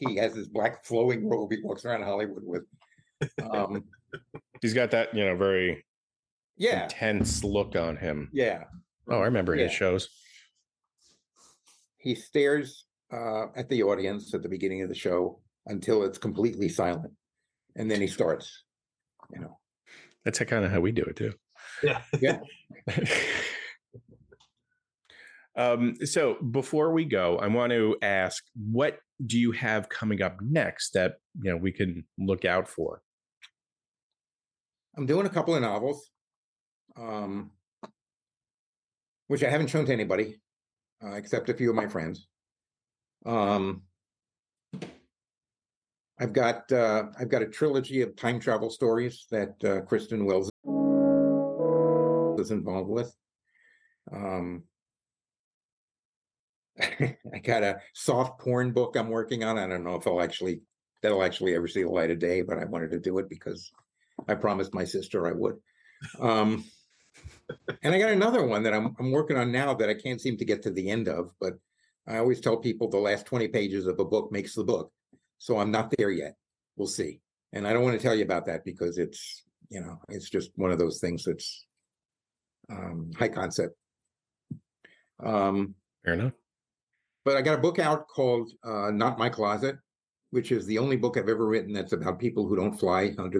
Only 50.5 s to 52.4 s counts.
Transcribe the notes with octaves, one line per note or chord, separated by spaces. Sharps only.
D#3 G#3 C#4
D#3 A#3 E4 G#4 B4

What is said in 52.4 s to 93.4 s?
is involved with. Um, I got a soft porn book I'm working on. I don't know if I'll actually that'll actually ever see the light of day, but I wanted to do it because I promised my sister I would. Um, and I got another one that I'm I'm working on now that I can't seem to get to the end of, but I always tell people the last 20 pages of a book makes the book. So I'm not there yet. We'll see. And I don't want to tell you about that because it's, you know, it's just one of those things that's um, high concept. Um, Fair enough. But I got a book out called uh, Not My Closet, which is the only book I've ever written that's about people who don't fly under